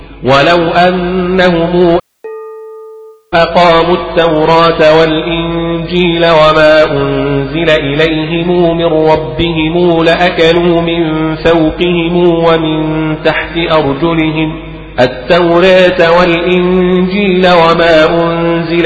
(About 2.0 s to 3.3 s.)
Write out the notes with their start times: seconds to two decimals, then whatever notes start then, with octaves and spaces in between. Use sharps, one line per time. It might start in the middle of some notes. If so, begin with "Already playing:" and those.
2.24 A4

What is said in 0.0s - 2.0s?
ولو أنهم